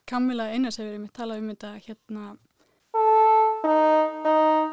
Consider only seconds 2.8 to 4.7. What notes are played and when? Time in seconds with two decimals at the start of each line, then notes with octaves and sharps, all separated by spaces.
2.95 A4
3.64 D#4
4.25 D#4